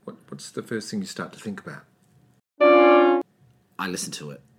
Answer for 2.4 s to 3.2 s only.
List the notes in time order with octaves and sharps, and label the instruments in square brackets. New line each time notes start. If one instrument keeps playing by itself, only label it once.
[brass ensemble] C#4 D4 F4 [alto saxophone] D5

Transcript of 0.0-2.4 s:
What, what's the first thing you start to think about?